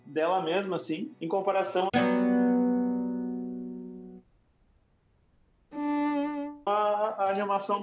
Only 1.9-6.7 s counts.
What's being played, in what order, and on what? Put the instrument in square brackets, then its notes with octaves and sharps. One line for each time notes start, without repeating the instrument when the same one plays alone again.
[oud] F#3 G3 B3
[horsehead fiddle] D4